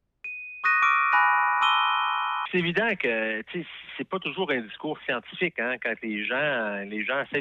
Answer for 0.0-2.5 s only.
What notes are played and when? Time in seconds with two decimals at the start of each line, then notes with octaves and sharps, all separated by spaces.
0.24 D#7
0.64 C#6 D#6 F#6 A#6 D#7
0.82 C#6 D6 E6 F6 D7
1.12 G#5 B5 F#6 A#6 D#7
1.61 A5 C6 D6 E6 D#7 G7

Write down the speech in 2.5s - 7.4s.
c'est évident que c'est pas toujours un discours scientifique. Hein, quand les gens les gens essaient